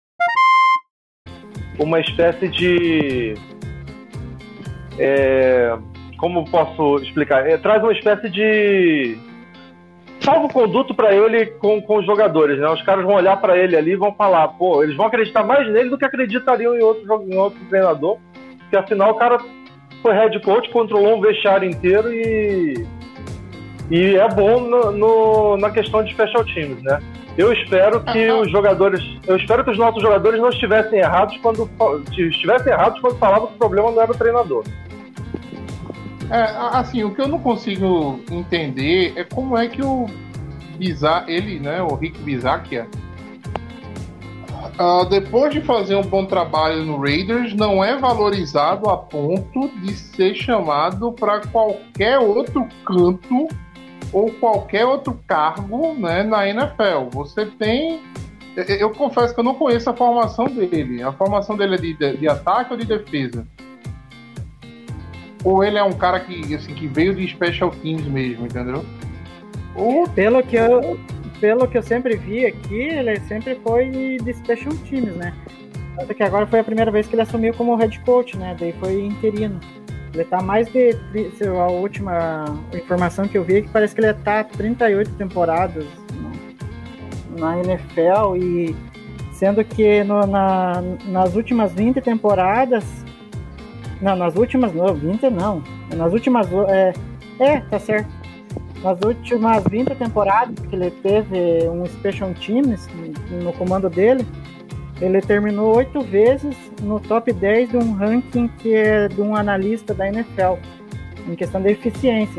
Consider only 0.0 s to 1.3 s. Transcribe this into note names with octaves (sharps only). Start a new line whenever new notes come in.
F5
A#5
C6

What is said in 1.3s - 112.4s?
uma espécie de é, como posso explicar? É, traz uma espécie de salvo-conduto para ele com, com os jogadores, né? Os caras vão olhar para ele ali e vão falar, pô, eles vão acreditar mais nele do que acreditariam em outro, em outro treinador, porque afinal o cara foi head coach, controlou um vestiário inteiro e e é bom no, no, na questão de special teams, né? Eu espero que uhum. os jogadores, eu espero que os nossos jogadores não estivessem errados quando estivessem errados quando falavam que o problema não era o treinador. É, assim, o que eu não consigo entender é como é que o Bizar, ele, né, o Rick Bizakia, uh, depois de fazer um bom trabalho no Raiders, não é valorizado a ponto de ser chamado para qualquer outro canto ou qualquer outro cargo né, na NFL. Você tem. Eu confesso que eu não conheço a formação dele. A formação dele é de, de, ataque ou de defesa? Ou ele é um cara que, assim, que veio de special teams mesmo, entendeu? Ou... Pelo que eu, pelo que eu sempre vi aqui, ele sempre foi de special teams, né? Tanto que agora foi a primeira vez que ele assumiu como head coach, né? Daí foi interino. Ele tá mais de. A última informação que eu vi é que parece que ele tá 38 temporadas na NFL e sendo que no, na, nas últimas 20 temporadas. Não, nas últimas. Não, 20 não. Nas últimas. É, é tá certo. Nas últimas 20 temporadas que ele teve um Special Teams no comando dele, ele terminou oito vezes no top 10 de um ranking que é de um analista da NFL, em questão de eficiência.